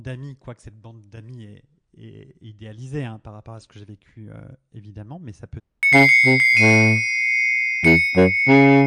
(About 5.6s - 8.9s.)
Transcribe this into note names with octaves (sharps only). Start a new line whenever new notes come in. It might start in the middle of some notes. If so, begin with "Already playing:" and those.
C#7
C#3 C7
C#7
C3
C7
A2 D#7
E2 C#7
F#2
C#3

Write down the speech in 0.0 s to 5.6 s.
d'amis, quoique cette bande d'amis est, est idéalisée hein, par rapport à ce que j'ai vécu euh, évidemment, mais ça peut